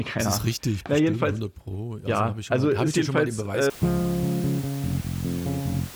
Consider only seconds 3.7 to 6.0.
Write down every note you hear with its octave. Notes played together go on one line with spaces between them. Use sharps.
C#2 F3 G#3
C#2
C#3
C#3
C#3
F1
F1
F2
C#3
F1